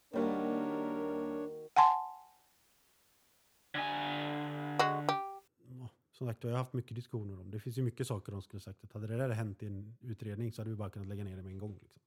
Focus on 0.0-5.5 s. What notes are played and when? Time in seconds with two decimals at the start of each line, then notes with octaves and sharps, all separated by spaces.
0.13 D#2 D#3 G3 A#3 D4 F#4 A#4 C#5
1.76 F#5 G#5 A5 C6
3.75 D3 G#5
4.79 G#3 F#4
5.09 G4